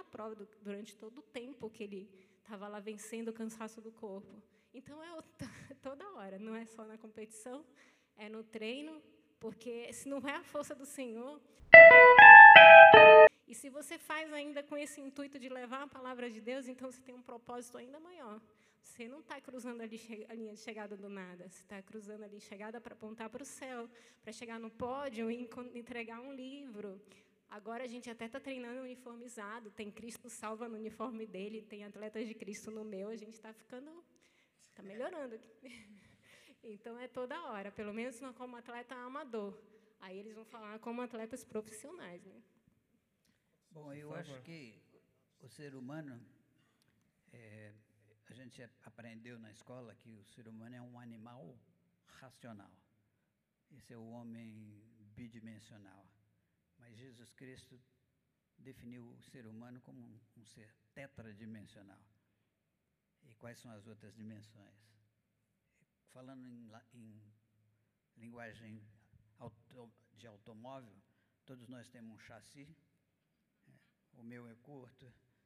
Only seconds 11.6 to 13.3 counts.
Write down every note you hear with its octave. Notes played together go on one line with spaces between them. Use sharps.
E5
B4
G#5 A5
E5 G5 G#5
A4 D#5